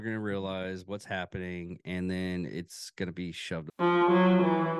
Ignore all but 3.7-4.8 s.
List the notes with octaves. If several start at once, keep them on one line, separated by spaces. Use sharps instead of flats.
F3
F#3
E3